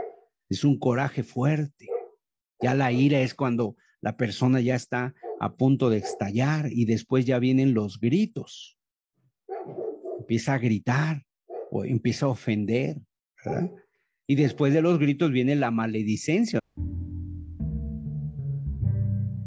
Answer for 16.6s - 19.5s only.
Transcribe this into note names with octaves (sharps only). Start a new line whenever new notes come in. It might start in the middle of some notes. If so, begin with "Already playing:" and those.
E1 F2 D4
C#2 D#3 A3
D3
C#3
C#2
G#2 C3 E3 G3